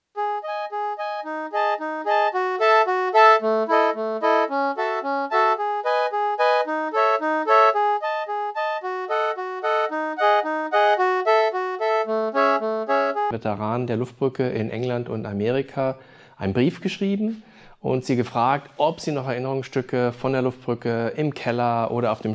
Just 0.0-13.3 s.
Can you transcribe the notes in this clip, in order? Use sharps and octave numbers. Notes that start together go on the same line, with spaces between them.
G#4
D#5 G#5
G#4
D#5 G#5
D#4
G#4 D#5 A5
D#4
G#4 D#5 A5
F#4
A4 E5 A5
F#4
A4 E5 A5
A3
E4 A4 D#5
A3
E4 A4 D#5
C#4
F#4 A4 E5 A5
C#4
F#4 A4 E5 A5
G#4
B4 D#5 G#5
G#4
B4 D#5 G#5
D#4
A4 C#5 E5
D#4
A4 C#5 E5
G#4
D#5 A5
G#4
D#5 A5
F#4
A4 D#5 F#5
F#4
A4 D#5 F#5
D#4
G#4 D#5 F#5
D#4
G#4 D#5 F#5
F#4
A4 E5
F#4
A4 E5
A3
C#4 G#4 C#5 E5
A3
C#4 G#4 C#5 E5
G#4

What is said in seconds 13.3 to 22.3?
Veteranen der Luftbrücke in England und Amerika einen Brief geschrieben und sie gefragt, ob sie noch Erinnerungsstücke von der Luftbrücke im Keller oder auf dem